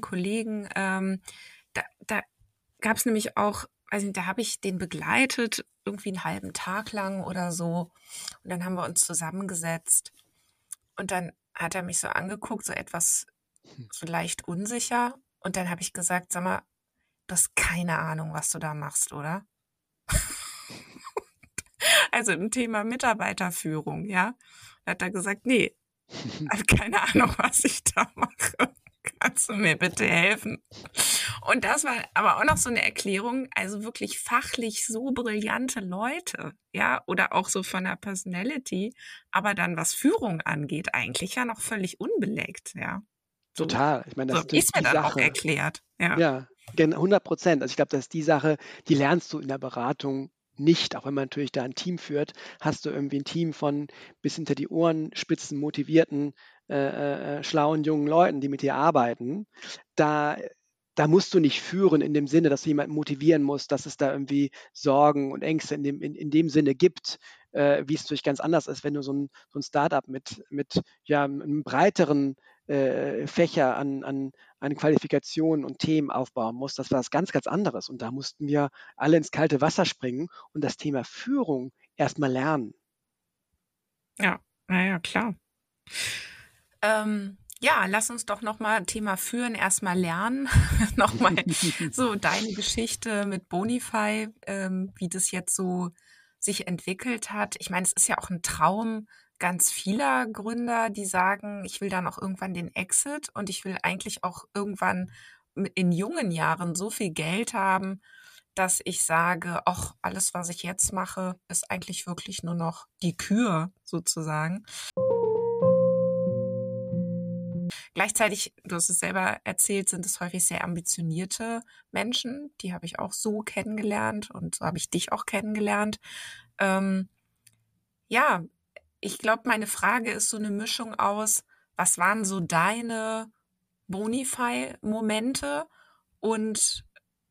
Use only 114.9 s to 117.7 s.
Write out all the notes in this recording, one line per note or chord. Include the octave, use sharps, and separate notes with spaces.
A#2 F#3 C5
A#4
A4
A#4
A#2 F3 C5
A#2 F#3
A#2 F3
F3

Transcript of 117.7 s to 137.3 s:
Gleichzeitig, du hast es selber erzählt, sind es häufig sehr ambitionierte Menschen. Die habe ich auch so kennengelernt und so habe ich dich auch kennengelernt. Ähm, ja, ich glaube, meine Frage ist so eine Mischung aus, was waren so deine Bonify-Momente und